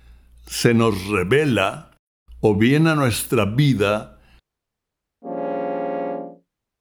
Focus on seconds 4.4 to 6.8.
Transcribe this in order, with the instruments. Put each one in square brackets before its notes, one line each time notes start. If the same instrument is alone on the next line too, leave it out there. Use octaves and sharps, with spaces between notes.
[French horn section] F3 G3 A#3 C#4 D4 G#4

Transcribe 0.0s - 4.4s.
se nos revela o viene a nuestra vida